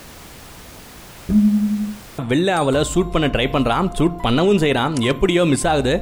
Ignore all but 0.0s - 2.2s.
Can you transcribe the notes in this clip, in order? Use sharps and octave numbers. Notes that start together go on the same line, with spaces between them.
G#3 A3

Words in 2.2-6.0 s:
வில்லன் அவளை ஷூட் பண்ண ட்ரை பண்றான் ஷூட் பண்ணவும் செய்யறான் எப்படியோ மிஸ் ஆகுது.